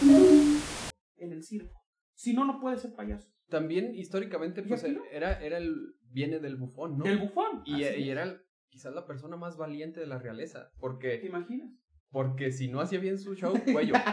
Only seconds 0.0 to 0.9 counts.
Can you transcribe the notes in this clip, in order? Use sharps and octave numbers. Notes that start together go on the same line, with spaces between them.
C#4
D#5
F#4
D4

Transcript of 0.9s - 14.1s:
en el circo. Si no, no puede ser payaso. También históricamente, pues no? era, era el. viene del bufón, ¿no? Del bufón. Y, y era quizás la persona más valiente de la realeza. ¿Te Porque, imaginas? porque si no hacía bien su show, cuello.